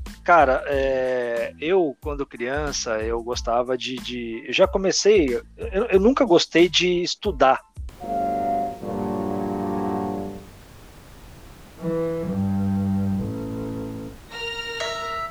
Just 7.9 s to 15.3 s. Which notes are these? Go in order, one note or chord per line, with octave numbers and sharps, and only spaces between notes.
G1 D2 F#3 F5
G2 A#2 D3 F3 F#3
E3
G2
A1
A#4 F6 A#6
E5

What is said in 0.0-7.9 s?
Cara, é, eu, quando criança, eu gostava de. de eu já comecei. Eu, eu, nunca gostei de estudar.